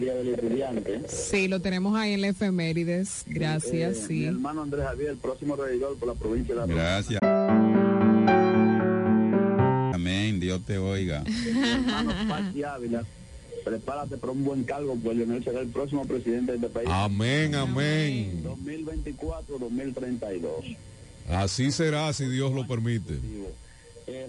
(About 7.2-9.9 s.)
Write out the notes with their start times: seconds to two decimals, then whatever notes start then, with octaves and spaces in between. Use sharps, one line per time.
7.22 G3 E5
7.48 A2
7.74 G3
8.00 A2
8.27 F#3 G5
8.53 A2
8.80 F#3
9.06 A2
9.33 G3
9.59 C3